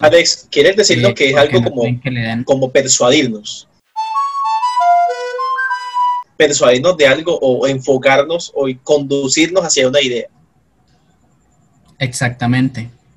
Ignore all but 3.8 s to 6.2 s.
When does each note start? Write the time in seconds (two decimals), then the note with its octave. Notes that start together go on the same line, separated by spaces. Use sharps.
3.96 A5
4.14 C#6
4.43 A5
4.61 B5
4.79 F5
5.08 B4
5.38 C6
5.57 G6
5.69 B5
5.98 B5